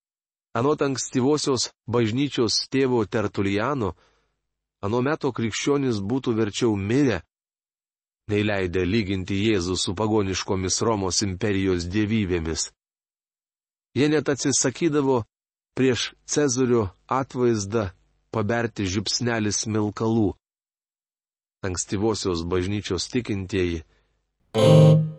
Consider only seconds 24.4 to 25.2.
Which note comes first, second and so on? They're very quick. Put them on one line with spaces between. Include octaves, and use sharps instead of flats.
A2 C4 C3 D#3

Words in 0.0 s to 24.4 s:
Anot ankstyvosios bažnyčios tėvo Tertuliano, anu meto krikščionis būtų verčiau mirę, nei leidę lyginti Jėzų su pagoniškomis Romos imperijos dievybėmis. Jie net atsisakydavo prieš Cezario atvaizdą paberti žipsnelis milkalų. Ankstyvosios bažnyčios tikintieji